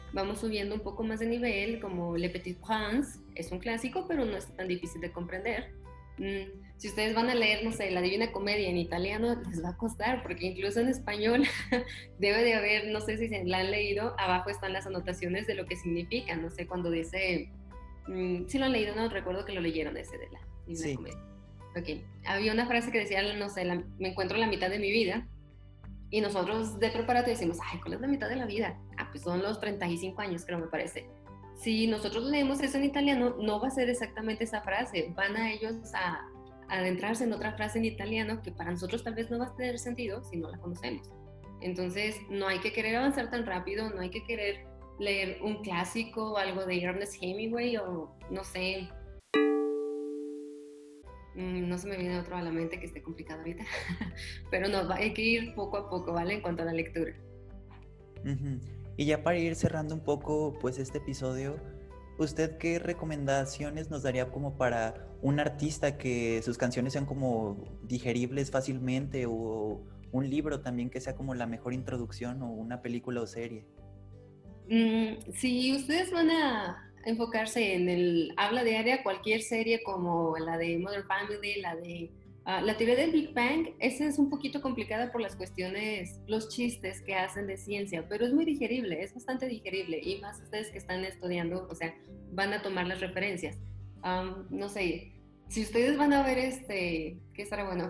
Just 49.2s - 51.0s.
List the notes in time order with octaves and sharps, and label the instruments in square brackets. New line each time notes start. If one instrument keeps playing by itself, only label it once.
[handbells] D4 A4